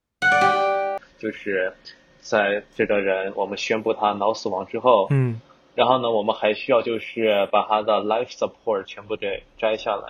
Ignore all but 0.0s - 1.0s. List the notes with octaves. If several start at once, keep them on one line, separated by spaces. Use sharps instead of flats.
F#5
D5
G4